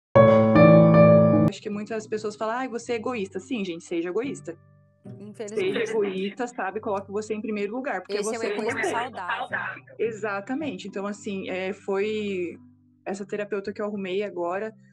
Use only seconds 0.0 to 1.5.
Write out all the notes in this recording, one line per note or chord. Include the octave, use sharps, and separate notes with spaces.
A2 C#5
E3 D5
A2 D5
E3